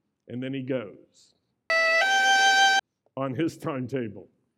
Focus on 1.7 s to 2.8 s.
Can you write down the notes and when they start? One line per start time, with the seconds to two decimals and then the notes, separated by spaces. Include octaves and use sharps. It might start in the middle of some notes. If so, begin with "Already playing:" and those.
Already playing: E5
2.01 G5